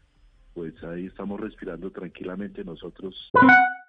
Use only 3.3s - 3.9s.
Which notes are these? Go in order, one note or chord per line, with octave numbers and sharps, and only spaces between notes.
B4
C4
F#5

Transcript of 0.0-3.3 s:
Pues ahí estamos respirando tranquilamente. Nosotros